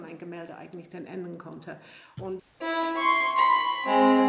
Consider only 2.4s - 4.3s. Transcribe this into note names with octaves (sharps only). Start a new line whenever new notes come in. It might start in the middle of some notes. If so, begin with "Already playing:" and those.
E4
C6 C#6
B5
G#3 C4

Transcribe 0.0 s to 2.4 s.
einem Gemälde eigentlich dann ändern konnte. Und